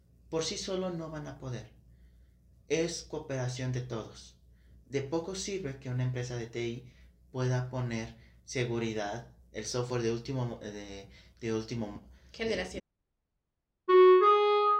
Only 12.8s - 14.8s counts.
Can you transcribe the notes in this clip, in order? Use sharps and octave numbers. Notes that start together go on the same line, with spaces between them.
F#4
G#4